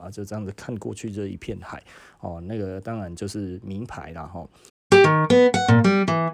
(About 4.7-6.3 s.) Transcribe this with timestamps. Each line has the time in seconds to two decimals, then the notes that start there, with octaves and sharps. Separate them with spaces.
4.92 G4
5.04 D#3
5.30 B3
5.54 F#5
5.68 A#2
5.84 G3
6.08 E3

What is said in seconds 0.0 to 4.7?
就这样看过去，这一片海哦，那个当然就是名牌了哈。